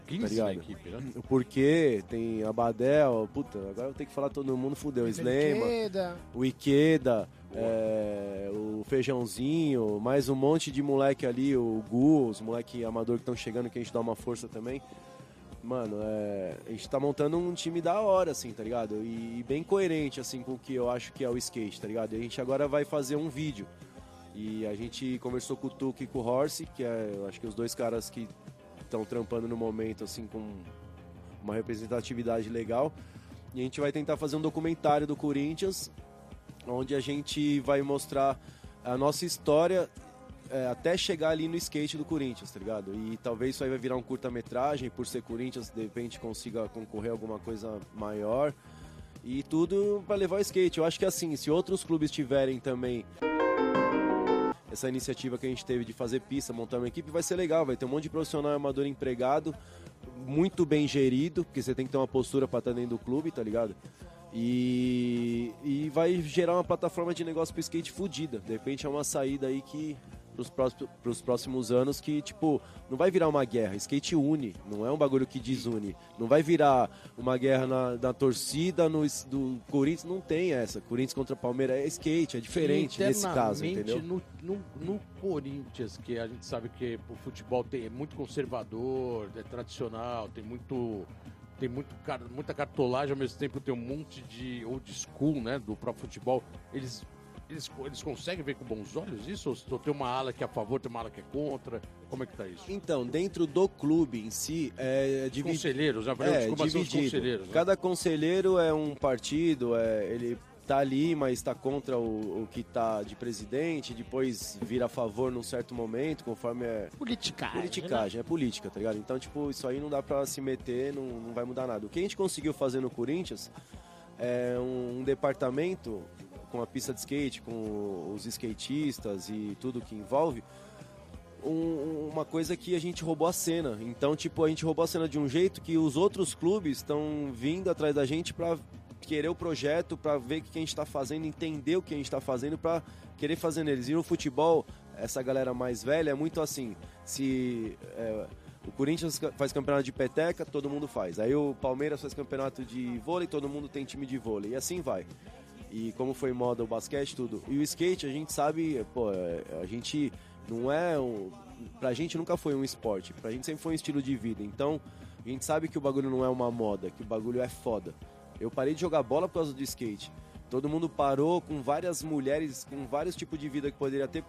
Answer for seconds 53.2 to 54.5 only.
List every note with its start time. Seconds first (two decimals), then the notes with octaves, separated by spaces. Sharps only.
53.22 D#4 A#4
53.39 F#4 C5
53.57 C4 A4
53.75 G3 C5
53.92 D#4 A#4
54.09 F#4
54.27 C4 A4